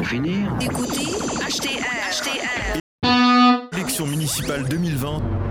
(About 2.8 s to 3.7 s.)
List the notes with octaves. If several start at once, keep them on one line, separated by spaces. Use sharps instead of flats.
B3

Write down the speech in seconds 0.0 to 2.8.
finir. Écoutez HTR. HTR.